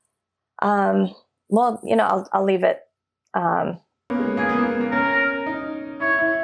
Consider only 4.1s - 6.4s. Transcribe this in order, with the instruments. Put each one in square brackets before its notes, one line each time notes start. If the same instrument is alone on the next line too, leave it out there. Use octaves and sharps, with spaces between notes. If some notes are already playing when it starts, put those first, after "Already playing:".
Already playing: [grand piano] A#3 B3 C#4
G#3
[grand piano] A#3 [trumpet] G#4
[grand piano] B3
A#3
B3
A#3
[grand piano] C#4 [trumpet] A#4
[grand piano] D#4
[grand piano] E4 [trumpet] C#5
[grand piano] E4